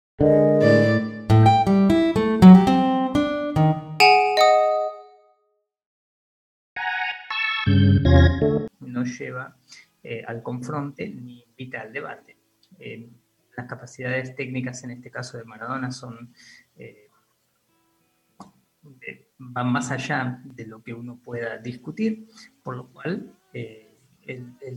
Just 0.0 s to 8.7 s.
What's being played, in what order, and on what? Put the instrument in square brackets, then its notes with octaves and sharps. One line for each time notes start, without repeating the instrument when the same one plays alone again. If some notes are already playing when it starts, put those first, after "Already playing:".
[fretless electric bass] D3 [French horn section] G#3 G#4 A#4 [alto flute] D#5
[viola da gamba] A2 D5
[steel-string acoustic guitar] A2
G5
G3
E4
A3
F#3
G4
C4
D4
D#3
[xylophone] G#4 F#5 G#5 D7 E7
D#5 F#5 D#6
[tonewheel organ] F#5 G#5 A#5
A5 C#6 E6
G2 C#3 G6
E2 C3 C#4 F4 G#6 A#6
D3 A3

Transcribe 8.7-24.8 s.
no lleva eh, al confronte ni invita al debate. Eh, las capacidades técnicas en este caso de Maradona son eh, van más allá de lo que uno pueda discutir, por lo cual el,